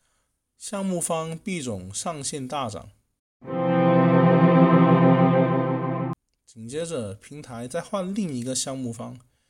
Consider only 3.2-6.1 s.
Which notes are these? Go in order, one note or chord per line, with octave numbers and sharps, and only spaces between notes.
C3 E3 F3 C4